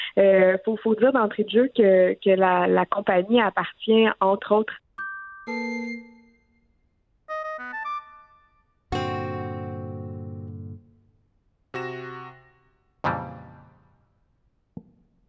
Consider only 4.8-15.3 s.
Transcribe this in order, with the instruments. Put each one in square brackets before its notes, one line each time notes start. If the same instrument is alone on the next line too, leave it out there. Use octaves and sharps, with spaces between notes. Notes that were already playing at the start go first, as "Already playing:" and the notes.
[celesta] D6 G6
[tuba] A#3 [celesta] A4 B4 A5 [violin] C7
[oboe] D#5
D#5
B3
A5
D6
[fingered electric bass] G2 A#2 D3 [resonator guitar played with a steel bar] C4 F#4
[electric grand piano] C3 F#4 A#6 E7
[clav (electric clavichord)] F2 A#2 C#3 E3 G3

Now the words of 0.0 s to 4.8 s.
Euh, faut, faut dire d'entrée de jeu que, que la, la compagnie appartient entre autres